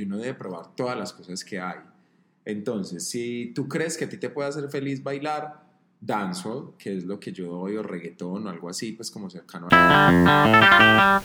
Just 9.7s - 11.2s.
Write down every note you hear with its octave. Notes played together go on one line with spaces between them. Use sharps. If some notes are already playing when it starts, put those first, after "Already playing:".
F2 E4
D3 G3
F2
D3 G3
A2
A4
G3 G4
F4
A2 G4
G3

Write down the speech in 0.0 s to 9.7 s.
uno debe probar todas las cosas que hay. Entonces, si tú crees que a ti te puede hacer feliz bailar dancehall, que es lo que yo doy, o reggaetón o algo así, pues como cercano